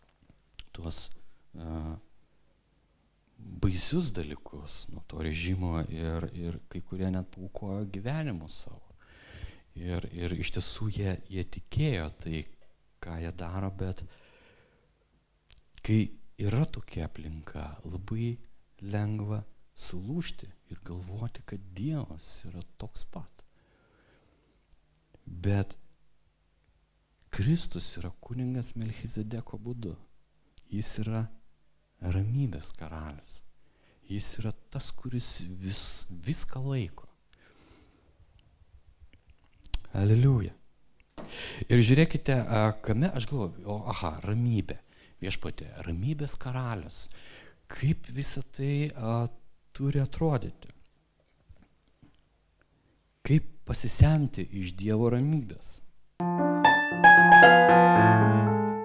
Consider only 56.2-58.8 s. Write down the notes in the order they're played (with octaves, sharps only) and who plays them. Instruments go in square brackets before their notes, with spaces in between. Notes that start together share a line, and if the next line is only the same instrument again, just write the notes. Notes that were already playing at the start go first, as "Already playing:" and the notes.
Already playing: [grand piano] F3
D4
[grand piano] D4 [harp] A5
[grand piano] F3
[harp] G#5
[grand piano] F3
[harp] G#5
[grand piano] B3 [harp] F5
[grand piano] F3
A2
G#3
A4